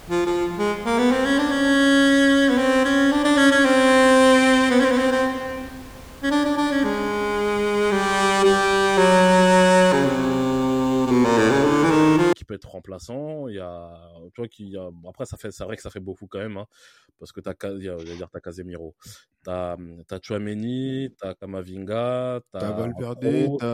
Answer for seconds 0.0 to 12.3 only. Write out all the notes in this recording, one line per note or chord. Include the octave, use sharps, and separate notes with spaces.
F3
F3
G#3
A#3
B3
C4
C#4
D4
C#4
B3
C4
C#4
D4
D4
C#4
C#4
C4
B3
C#4
C4
B3
C4
C4
C#4
D4
D4
D4
C#4
G#3
G3
G3
F#3
C#3
C3
C3
B2
A#2
A2
C#3
D3
E3
D#3
F3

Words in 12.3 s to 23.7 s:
qui peut être remplaçant il y a tu vois qu'il y a après ça fait c'est vrai que ça fait beaucoup quand même hein, parce que t'as il y a, dire t'as Casemiro t'as t'as Chouameni t'as Kamavinga t'as Valverde,